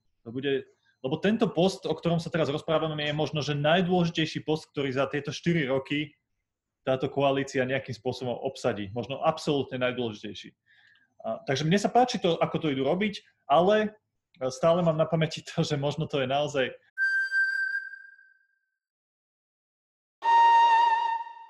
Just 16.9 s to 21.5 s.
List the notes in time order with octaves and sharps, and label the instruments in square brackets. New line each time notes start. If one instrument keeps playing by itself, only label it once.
[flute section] G6
[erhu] A#5